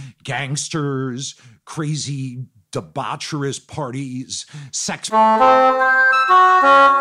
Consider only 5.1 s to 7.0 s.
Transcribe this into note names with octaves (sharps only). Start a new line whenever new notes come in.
A3
C4
C5
E6
F#4
C#4